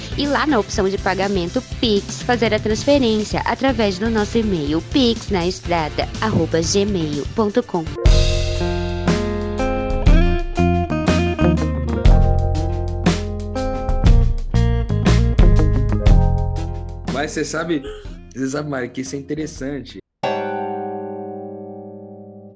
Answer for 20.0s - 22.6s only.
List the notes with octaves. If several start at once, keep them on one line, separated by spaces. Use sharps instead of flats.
G#2 G3 C#5 F#5 G5 A5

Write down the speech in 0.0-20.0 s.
e lá na opção de pagamento Pix fazer a transferência através do nosso e-mail pixnaestrada@gmail.com. Mas você sabe, você sabe, Mari, que isso é interessante.